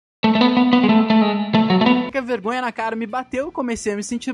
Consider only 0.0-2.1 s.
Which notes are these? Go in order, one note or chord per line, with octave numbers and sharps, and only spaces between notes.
A3
A3
B3
B3
B3
G#3
A3
A3
G#3
A3
F#3
A3
B3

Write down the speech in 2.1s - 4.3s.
que a vergonha na cara me bateu, comecei a me sentir